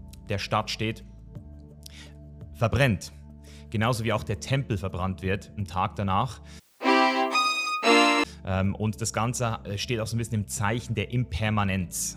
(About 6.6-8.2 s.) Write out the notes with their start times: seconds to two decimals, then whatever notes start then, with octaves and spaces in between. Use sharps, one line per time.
6.81 C4 E4 G4
7.32 D#6
7.82 A#3 D4 F4 E6